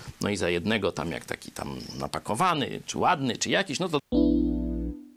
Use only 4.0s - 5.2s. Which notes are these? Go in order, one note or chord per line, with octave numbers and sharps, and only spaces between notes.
A#1 B3 D4 E4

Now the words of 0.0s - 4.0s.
No i za jednego tam jak taki tam napakowany, czy ładny, czy jakiś, no to